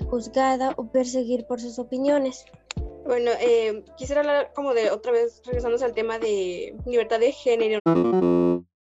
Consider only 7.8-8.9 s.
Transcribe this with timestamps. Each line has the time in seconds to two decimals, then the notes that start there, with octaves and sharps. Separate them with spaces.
7.86 E3
7.95 F2
8.03 A#2
8.12 F#3
8.21 F2